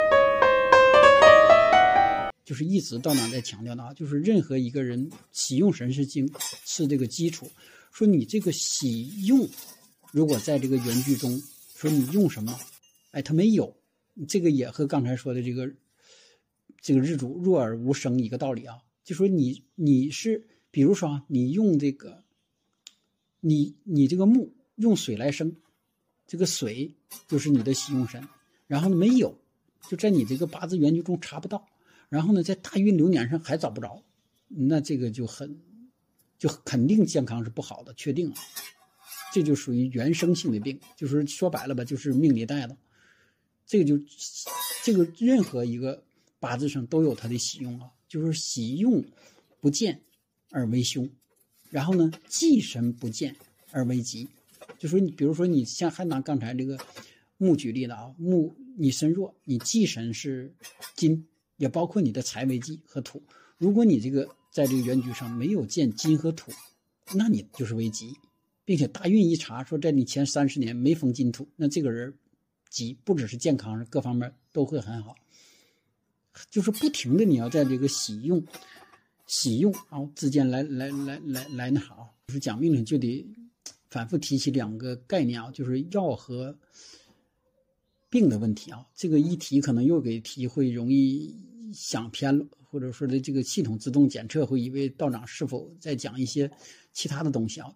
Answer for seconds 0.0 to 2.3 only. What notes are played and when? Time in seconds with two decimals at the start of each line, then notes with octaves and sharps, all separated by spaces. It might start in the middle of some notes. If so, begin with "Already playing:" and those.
Already playing: D#5
0.12 C#5
0.42 C5
0.72 C5
0.94 D5
1.03 C#5
1.22 D#5
1.26 D5
1.50 E5
1.73 F#5
1.96 G5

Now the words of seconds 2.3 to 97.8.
就是一直到哪在强调的啊，就是任何一个人喜用神是经是这个基础。说你这个喜用，如果在这个原句中说你用什么，哎，他没有，这个也和刚才说的这个这个日主弱而无生一个道理啊。就说你你是，比如说啊，你用这个，你你这个木用水来生，这个水就是你的喜用神，然后呢没有，就在你这个八字原局中查不到，然后呢在大运流年上还找不着，那这个就很就肯定健康是不好的，确定啊。这就属于原生性的病，就是说白了吧，就是命里带的。这个就，这个任何一个八字上都有它的喜用啊，就是喜用不见而为凶，然后呢忌神不见而为吉。就说你，比如说你像还拿刚才这个木举例子啊，木你身弱，你忌神是金，也包括你的财为忌和土。如果你这个在这个原局上没有见金和土，那你就是为吉。并且大运一查，说在你前三十年没逢金土，那这个人吉，不只是健康各方面都会很好。就是不停的你要在这个喜用、喜用啊之间来来来来来那啥，就是讲命呢就得反复提起两个概念啊，就是药和病的问题啊。这个一提可能又给提会容易想偏了。或者说的这个系统自动检测会以为道长是否在讲一些其他的东西啊？